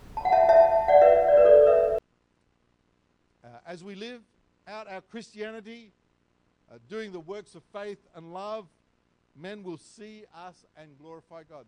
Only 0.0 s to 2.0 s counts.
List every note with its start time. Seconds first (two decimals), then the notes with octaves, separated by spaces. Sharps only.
0.17 A5
0.25 F#5
0.32 E5 A5
0.49 E5 A5
0.88 D5 F#5
1.01 B4 E5
1.28 D5
1.37 B4
1.45 A4 D5
1.67 B4 E5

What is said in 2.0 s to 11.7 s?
Uh, as we live out our Christianity, uh, doing the works of faith and love, men will see us and glorify God.